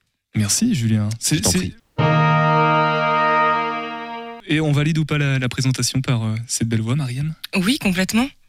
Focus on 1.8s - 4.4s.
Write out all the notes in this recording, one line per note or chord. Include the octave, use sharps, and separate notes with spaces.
D#3 A#3 D#4 A#4